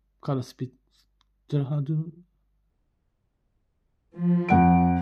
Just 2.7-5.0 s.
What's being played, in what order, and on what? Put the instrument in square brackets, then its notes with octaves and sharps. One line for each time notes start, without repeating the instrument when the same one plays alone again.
[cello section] F3
[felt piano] F2 F#5 D7